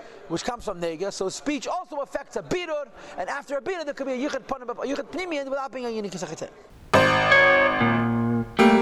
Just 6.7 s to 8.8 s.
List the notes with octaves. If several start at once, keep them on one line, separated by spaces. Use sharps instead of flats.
G#1 C5
C#5
A#2
G3 A3 A#3 G4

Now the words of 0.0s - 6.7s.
which comes from Nega, so speech also affects a birur, and after a birur there could be a yichud panim, pnimi, without being a.